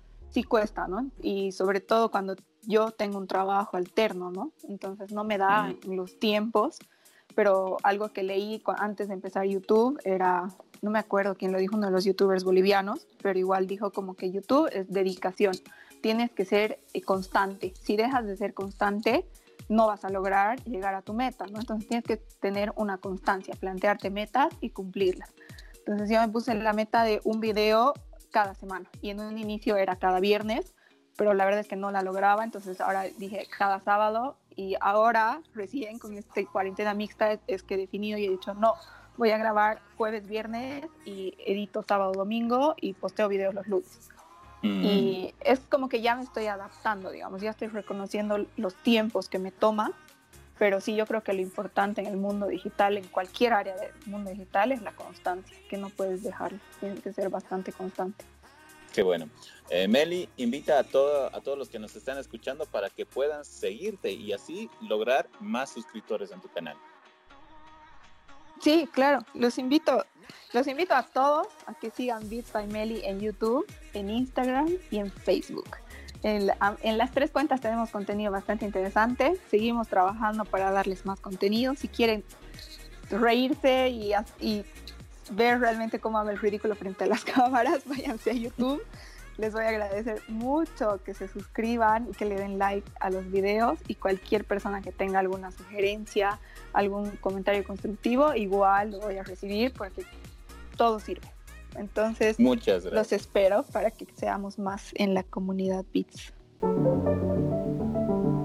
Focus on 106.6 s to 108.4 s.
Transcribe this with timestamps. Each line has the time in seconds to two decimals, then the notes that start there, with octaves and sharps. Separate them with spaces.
106.62 F#3 A4
106.77 D3
106.85 C5
106.92 F#2
107.06 F#2 D5
107.22 F#3
107.29 D5
107.36 D3
107.51 G3 E5
107.65 D3
107.80 D2
107.95 D2 E5
108.09 G3
108.24 D3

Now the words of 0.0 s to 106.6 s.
sí cuesta, ¿no? Y sobre todo cuando yo tengo un trabajo alterno, ¿no? Entonces no me da los tiempos, pero algo que leí antes de empezar YouTube era, no me acuerdo quién lo dijo, uno de los youtubers bolivianos, pero igual dijo como que YouTube es dedicación, tienes que ser eh, constante. Si dejas de ser constante, no vas a lograr llegar a tu meta, ¿no? Entonces tienes que tener una constancia, plantearte metas y cumplirlas. Entonces yo me puse la meta de un video cada semana y en un inicio era cada viernes, pero la verdad es que no la lograba, entonces ahora dije cada sábado y ahora recién con esta cuarentena mixta es que he definido y he dicho no, voy a grabar jueves, viernes y edito sábado, domingo y posteo videos los lunes. Mm. Y es como que ya me estoy adaptando, digamos, ya estoy reconociendo los tiempos que me toma, pero sí yo creo que lo importante en el mundo digital, en cualquier área del mundo digital, es la constancia, que no puedes dejarlo, tienes que ser bastante constante. Qué bueno. Eh, Meli, invita a, todo, a todos los que nos están escuchando para que puedan seguirte y así lograr más suscriptores en tu canal. Sí, claro, los invito, los invito a todos a que sigan Beats by Meli en YouTube, en Instagram y en Facebook. En, las tres cuentas tenemos contenido bastante interesante. Seguimos trabajando para darles más contenido. Si quieren reírse y, ver realmente cómo hago el ridículo frente a las cámaras, váyanse a YouTube. Les voy a agradecer mucho que se suscriban y que le den like a los videos y cualquier persona que tenga alguna sugerencia, algún comentario constructivo, igual lo voy a recibir porque todo sirve. Entonces, Muchas los espero para que seamos más en la comunidad Bits.